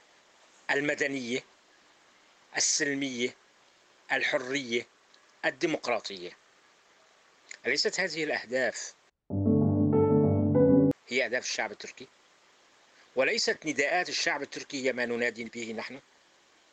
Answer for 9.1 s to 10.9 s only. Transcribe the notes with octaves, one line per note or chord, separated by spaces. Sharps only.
G2
D3 A3
G2
D3 A3
G2 A4
D3 A3
G2
D3 A3
F#2 B4
D3 G3 C#4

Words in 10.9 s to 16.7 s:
هي أهداف الشعب التركي؟ وليست نداءات الشعب التركي هي ما ننادي به نحن؟